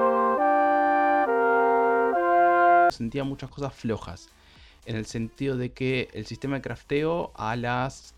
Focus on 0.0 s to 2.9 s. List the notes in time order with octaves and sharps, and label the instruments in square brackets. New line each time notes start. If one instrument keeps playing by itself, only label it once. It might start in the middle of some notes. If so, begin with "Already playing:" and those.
Already playing: [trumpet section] A#3 G4 C5
D4 F4 D5 G5
C4 G4 A#4 F5
F4 C5 F5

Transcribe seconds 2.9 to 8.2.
sentía muchas cosas flojas en el sentido de que el sistema de crafteo a las,